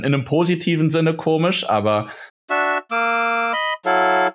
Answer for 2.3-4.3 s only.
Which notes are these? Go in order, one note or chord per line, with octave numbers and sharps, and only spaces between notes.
D4 F#4 E5
A#3 D6 E6
D#5 B5
F#3 E4 A4 F5